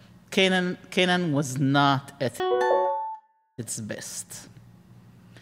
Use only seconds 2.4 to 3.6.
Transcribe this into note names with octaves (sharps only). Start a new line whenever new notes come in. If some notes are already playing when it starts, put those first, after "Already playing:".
Already playing: F#4
B4
A5
C#5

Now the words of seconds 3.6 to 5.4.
its best.